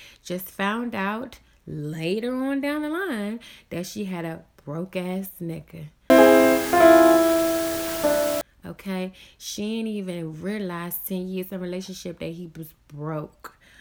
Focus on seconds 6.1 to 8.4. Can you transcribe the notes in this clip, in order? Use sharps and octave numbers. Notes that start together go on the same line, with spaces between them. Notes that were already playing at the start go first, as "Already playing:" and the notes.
Already playing: C4 E4
G#4
F4
E4
D4